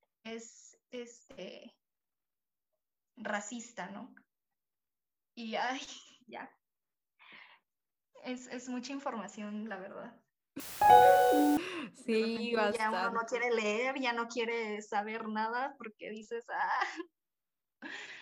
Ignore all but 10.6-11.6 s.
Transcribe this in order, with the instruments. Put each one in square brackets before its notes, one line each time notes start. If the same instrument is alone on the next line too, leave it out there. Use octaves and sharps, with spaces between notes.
[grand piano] G#5
[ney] B4 [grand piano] F#5
[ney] C#5
B4
D4